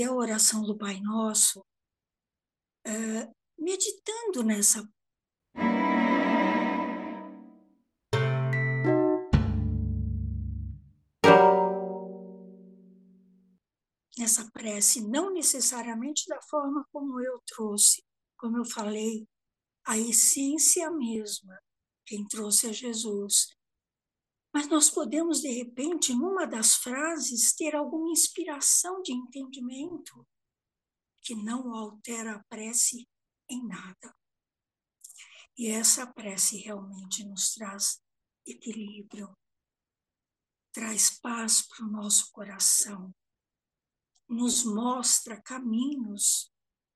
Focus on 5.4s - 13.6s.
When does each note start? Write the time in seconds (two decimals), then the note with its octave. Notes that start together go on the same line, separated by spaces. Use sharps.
5.58 G3 A#3 B3 C#4 D#4 E4
8.13 C3 A3
8.53 B6
8.84 D#4 F#4 D#5
9.33 C#2 G2 D3 A3
11.24 F#3 G3 A#3 G4 A#4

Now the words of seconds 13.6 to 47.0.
nessa prece, não necessariamente da forma como eu trouxe, como eu falei, a essência mesma, quem trouxe é Jesus. Mas nós podemos, de repente, numa das frases, ter alguma inspiração de entendimento que não altera a prece em nada. E essa prece realmente nos traz equilíbrio, traz paz para o nosso coração, nos mostra caminhos